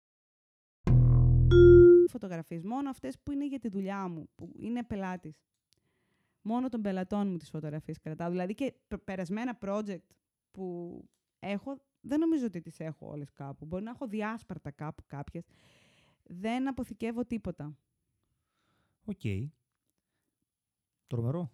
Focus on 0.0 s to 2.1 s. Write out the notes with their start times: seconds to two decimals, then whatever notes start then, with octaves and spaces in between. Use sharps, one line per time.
0.87 E1
1.51 F4